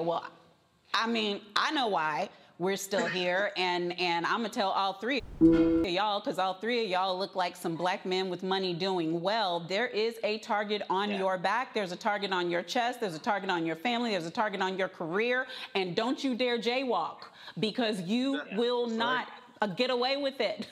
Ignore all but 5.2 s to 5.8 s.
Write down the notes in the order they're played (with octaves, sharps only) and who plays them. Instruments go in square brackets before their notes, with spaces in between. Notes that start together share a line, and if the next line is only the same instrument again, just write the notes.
[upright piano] E3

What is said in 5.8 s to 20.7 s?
of y'all because all three of y'all look like some black men with money doing well. There is a target on your back. There's a target on your chest. There's a target on your family. There's a target on your career. And don't you dare jaywalk because you will not uh, get away with it.